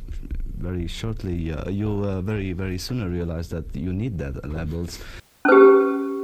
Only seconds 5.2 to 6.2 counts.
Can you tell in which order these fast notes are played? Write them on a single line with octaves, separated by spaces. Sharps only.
C#4 B4 G4